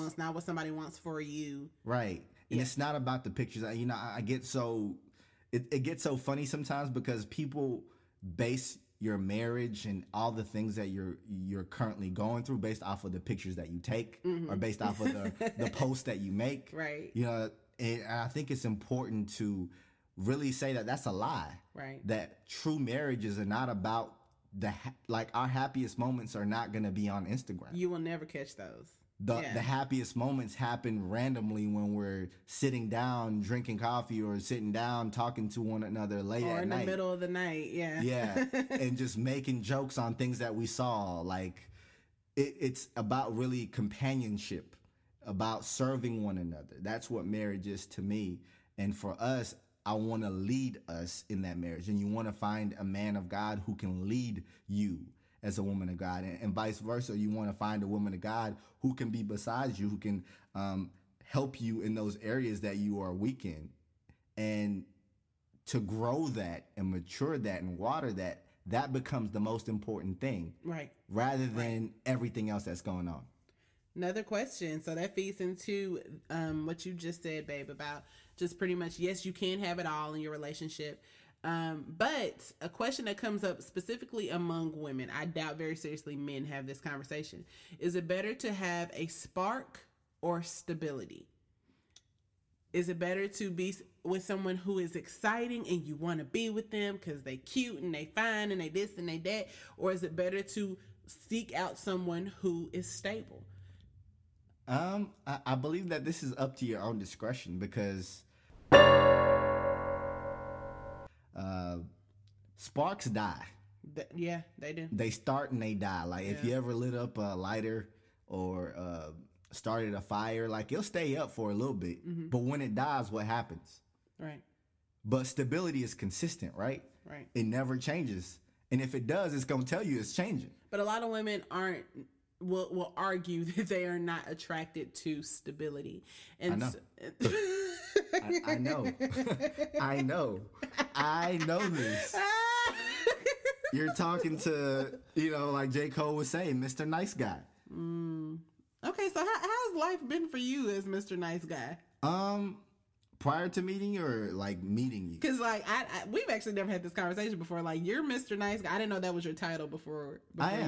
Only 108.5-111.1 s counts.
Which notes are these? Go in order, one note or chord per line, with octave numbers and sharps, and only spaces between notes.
F1 C#5 D5 A6 F7